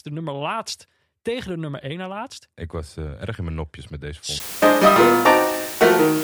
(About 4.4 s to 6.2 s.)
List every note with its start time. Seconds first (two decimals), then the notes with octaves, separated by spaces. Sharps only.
4.62 G#3 D4 C5 D#5
4.81 G3 D#5 E5 D#6
4.96 A#2 B3
5.25 C4 D#4 F#4 A5 A#5 D6
5.81 F3 A3 A#3 F#4
5.99 D#3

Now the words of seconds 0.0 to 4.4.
De nummer laatst tegen de nummer 1 na laatst. ik was eh, erg in mijn nopjes met deze vondst.